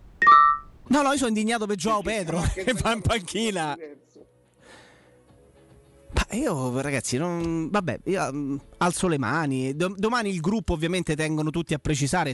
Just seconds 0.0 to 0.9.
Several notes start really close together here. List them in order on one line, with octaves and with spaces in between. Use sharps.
A#6 D6 E6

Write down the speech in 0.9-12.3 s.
No, no, io sono indignato per Joao Pedro Scamacca e che va in panchina. Ma io, ragazzi, non. Vabbè, io mm, alzo le mani. Do- domani il gruppo, ovviamente, tengono tutti a precisare.